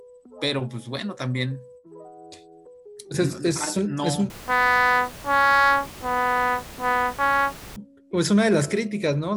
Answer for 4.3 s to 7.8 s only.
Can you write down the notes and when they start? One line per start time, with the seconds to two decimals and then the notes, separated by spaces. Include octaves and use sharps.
4.50 B3
5.27 C#4
6.03 B3
6.81 B3
7.19 C#4